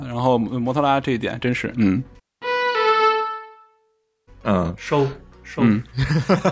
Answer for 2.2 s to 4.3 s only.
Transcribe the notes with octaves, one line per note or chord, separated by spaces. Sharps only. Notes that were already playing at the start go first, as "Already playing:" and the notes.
B4
A4